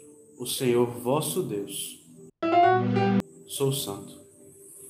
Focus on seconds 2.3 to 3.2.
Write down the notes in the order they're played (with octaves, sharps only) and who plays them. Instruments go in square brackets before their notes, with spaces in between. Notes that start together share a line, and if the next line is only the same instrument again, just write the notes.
[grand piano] E4
F4
[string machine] A#2 G3 B3 [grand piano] F#4
[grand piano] G4